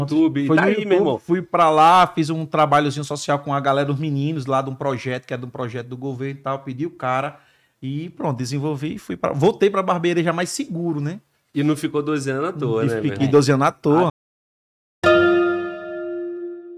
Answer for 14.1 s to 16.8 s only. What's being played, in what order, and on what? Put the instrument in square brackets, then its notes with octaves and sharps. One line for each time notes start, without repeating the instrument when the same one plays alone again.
[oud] F4 D#5